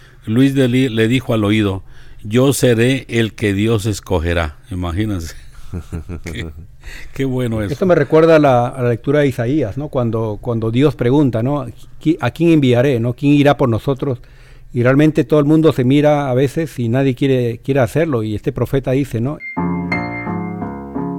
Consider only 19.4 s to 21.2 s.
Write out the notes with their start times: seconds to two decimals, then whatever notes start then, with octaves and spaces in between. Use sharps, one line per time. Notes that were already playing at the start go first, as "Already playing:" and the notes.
Already playing: C7
19.57 F2 C#3 F3
19.91 A#1 C7
20.26 G#2 F3
20.61 C#2
20.95 C#3 F3